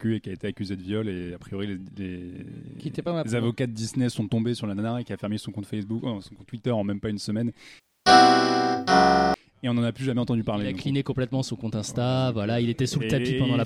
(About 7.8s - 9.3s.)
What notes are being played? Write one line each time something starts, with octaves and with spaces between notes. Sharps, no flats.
B2 G3 C4 E4 F#4
C#2 C#3 F#3